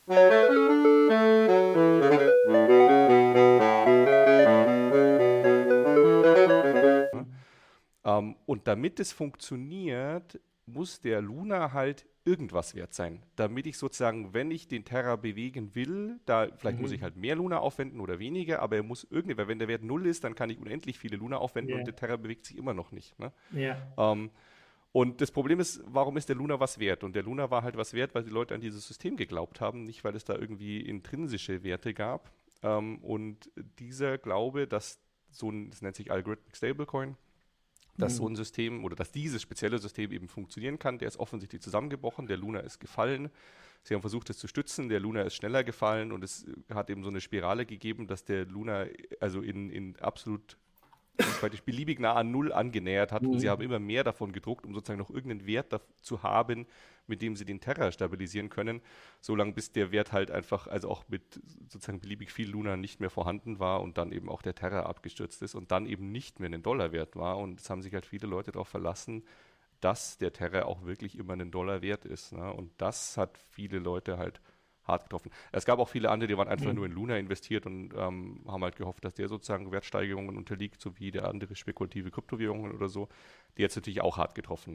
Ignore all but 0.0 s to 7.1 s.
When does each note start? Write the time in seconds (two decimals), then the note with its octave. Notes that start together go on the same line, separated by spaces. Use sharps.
0.10 F#3
0.17 C#5
0.29 A3
0.43 B4
0.49 C#4
0.56 A4
0.69 D4
0.85 A4
1.09 A3
1.48 F#3
1.75 E3
2.01 C#3
2.10 D3
2.17 C#3
2.28 B4
2.47 A2
2.54 D5
2.68 B2
2.80 F#5
2.87 C#3
3.07 B2
3.34 B2
3.60 A2
3.86 B2 E5
4.05 C#3
4.12 E5
4.25 C#3
4.39 D5
4.45 A2
4.65 B2
4.91 C#3
5.18 B2
5.44 B2 C#5
5.64 B2
5.70 B4
5.84 D3
5.96 A4
6.03 E3
6.24 E3 B4
6.35 F#3
6.47 E3 C#5
6.63 C#3
6.72 B2 C#5
6.82 C#3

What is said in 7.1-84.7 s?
Ne? Ähm, und damit es funktioniert, muss der Luna halt irgendwas wert sein, damit ich sozusagen, wenn ich den Terra bewegen will, da vielleicht mhm. muss ich halt mehr Luna aufwenden oder weniger, aber er muss irgendwie, weil wenn der Wert null ist, dann kann ich unendlich viele Luna aufwenden yeah. und der Terra bewegt sich immer noch nicht. Ne? Ja. Ähm, und das Problem ist, warum ist der Luna was wert? Und der Luna war halt was wert, weil die Leute an dieses System geglaubt haben, nicht weil es da irgendwie intrinsische Werte gab. Ähm, und dieser Glaube, dass so ein, das nennt sich Algorithmic Stablecoin, dass mhm. so ein System oder dass dieses spezielle System eben funktionieren kann. Der ist offensichtlich zusammengebrochen, der Luna ist gefallen. Sie haben versucht, es zu stützen, der Luna ist schneller gefallen und es hat eben so eine Spirale gegeben, dass der Luna also in, in absolut praktisch beliebig nah an Null angenähert hat. Mhm. Und sie mhm. haben immer mehr davon gedruckt, um sozusagen noch irgendeinen Wert zu haben, mit dem sie den Terra stabilisieren können, solange bis der Wert halt einfach, also auch mit sozusagen beliebig viel Luna nicht mehr vorhanden war und dann eben auch der Terra abgestürzt ist und dann eben nicht mehr einen Dollar wert war. Und es haben sich halt viele Leute darauf verlassen, dass der Terra auch wirklich immer einen Dollar wert ist. Ne? Und das hat viele Leute halt hart getroffen. Es gab auch viele andere, die waren einfach mhm. nur in Luna investiert und ähm, haben halt gehofft, dass der sozusagen Wertsteigerungen unterliegt, so wie der andere spekulative Kryptowährungen oder so. Die hat natürlich auch hart getroffen.